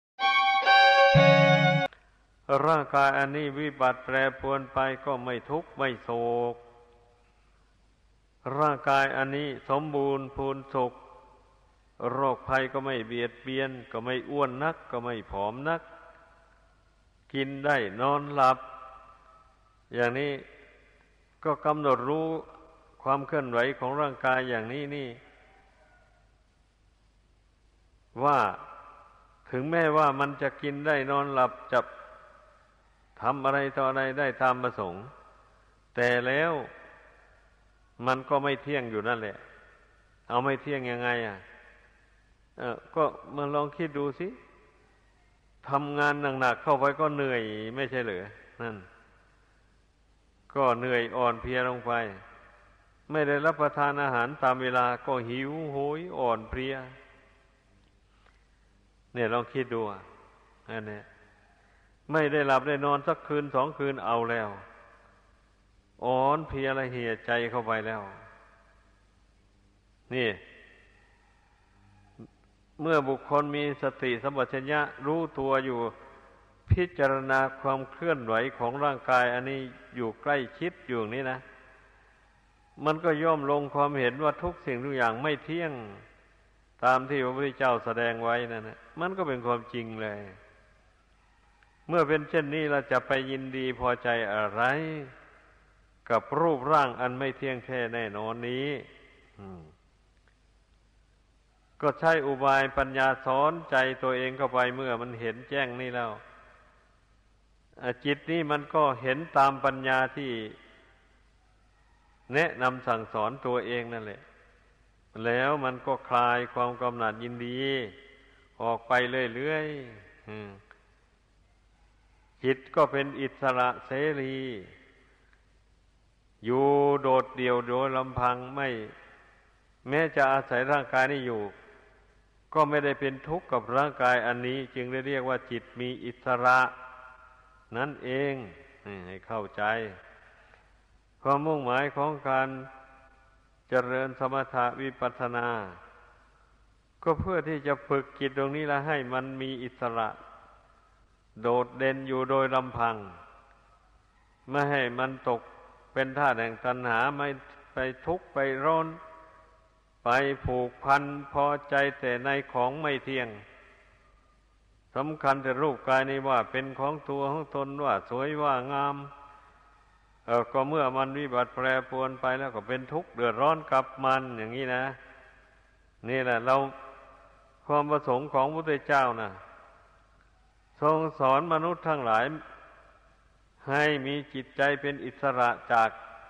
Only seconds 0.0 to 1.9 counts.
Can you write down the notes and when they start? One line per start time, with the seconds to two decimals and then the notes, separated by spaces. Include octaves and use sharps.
0.21 G5 C#6
0.66 C#5 G5
1.15 D3 D#3 F3 C#4 D#5 F#5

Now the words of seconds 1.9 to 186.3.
ร่างกายอันนี้วิบัติแปรปรวนไปก็ไม่ทุกข์ไม่โศกร่างกายอันนี้สมบูรณ์พูนสุขโรคภัยก็ไม่เบียดเบียน ก็ไม่อ้วนนัก ก็ไม่ผอมนักกินได้นอนหลับอย่างนี้ก็กำหนดรู้ความเคลื่อนไหวของร่างกายอย่างนี้นี่ว่าถึงแม้ว่ามันจะกินได้นอนหลับจับทำอะไรต่ออะไรได้ตามประสงค์แต่แล้วมันก็ไม่เที่ยงอยู่นั่นแหละเอาไม่เที่ยงยังไง อะก็มาลองคิดดูสิทำงานหนักๆเข้าไปก็เหนื่อยไม่ใช่เหรือนั่นก็เหนื่อยอ่อนเพลียลงไปไม่ได้รับประทานอาหารตามเวลาก็หิวโหยอ่อนเพลียเนี่ยลองคิดดูอะอันนี้ไม่ได้หลับได้นอนสักคืนสองคืนเอาแล้วอ่อนเพลียละเหียใจเข้าไปแล้วนี่เมื่อบุคคลมีสติสัมปชัญญะรู้ตัวอยู่พิจารณาความเคลื่อนไหวของร่างกาย อันนี้อยู่ใกล้ชิดอยู่นี้นะมันก็ย่อมลงความเห็นว่าทุกสิ่งทุกอย่างไม่เที่ยงตามที่พระพุทธเจ้าแสดงไว้นั่นนะมันก็เป็นความจริงเลยเมื่อเป็นเช่นนี้เราจะไปยินดีพอใจอะไรกับรูปร่างอันไม่เที่ยงแท้แน่นอนนี้ก็ใช้อุบายปัญญาสอนใจตัวเองเข้าไปเมื่อมันเห็นแจ้งนี่แล้วจิตนี่มันก็เห็นตามปัญญาที่แนะนำสั่งสอนตัวเองนั่นแหละแล้วมันก็คลายความกำหนัดยินดีออกไปเรื่อยๆจิตก็เป็นอิสระเสรีอยู่โดดเดี่ยวโดยลำพังไม่แม้จะอาศัยร่างกายนี้อยู่ก็ไม่ได้เป็นทุกข์กับร่างกายอันนี้ จึงได้เรียกว่าจิตมีอิสระนั่นเองให้เข้าใจความมุ่งหมายของการเจริญสมถะวิปัสสนาก็เพื่อที่จะฝึกจิตตรงนี้ล้วให้มันมีอิสระโดดเด่นอยู่โดยลำพังไม่ให้มันตกเป็นท่าแห่งตัณหาไม่ไปทุกข์ไปร้อนไปผูกพันพอใจแต่ในของไม่เที่ยงสำคัญแต่รูปกายนี้ว่าเป็นของตัวของตนว่าสวยว่างามเออก็เมื่อมันวิบัติแปรปรวนไปแล้วก็เป็นทุกข์เดือดร้อนกับมันอย่างนี้นะนี่แหละ เราความประสงค์ของพระพุทธเจ้านะ่ะทรงสอนมนุษย์ทั้งหลายให้มีจิตใจเป็นอิสระจาก